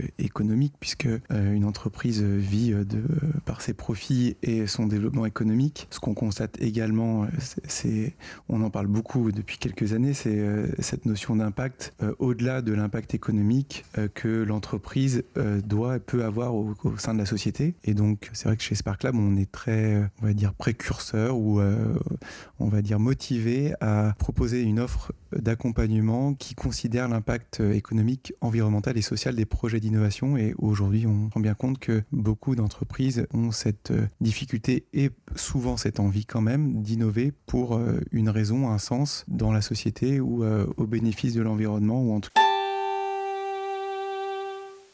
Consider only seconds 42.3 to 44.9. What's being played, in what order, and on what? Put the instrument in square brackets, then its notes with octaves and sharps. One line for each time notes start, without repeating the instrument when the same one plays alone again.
[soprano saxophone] G4 [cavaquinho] A5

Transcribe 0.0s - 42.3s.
économique puisque une entreprise vit de, par ses profits et son développement économique. Ce qu'on constate également, c'est, on en parle beaucoup depuis quelques années, c'est cette notion d'impact au-delà de l'impact économique que l'entreprise doit et peut avoir au, au, sein de la société. Et donc c'est vrai que chez Spark Lab, on est très, on va dire précurseur ou euh, on va dire motivé à proposer une offre d'accompagnement qui considèrent l'impact économique, environnemental et social des projets d'innovation. Et aujourd'hui, on rend bien compte que beaucoup d'entreprises ont cette difficulté et souvent cette envie quand même d'innover pour une raison, un sens dans la société ou au bénéfice de l'environnement ou en tout